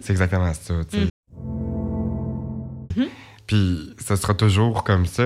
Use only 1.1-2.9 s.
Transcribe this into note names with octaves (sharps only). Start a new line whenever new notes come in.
F1 C#2 C3 E3 A3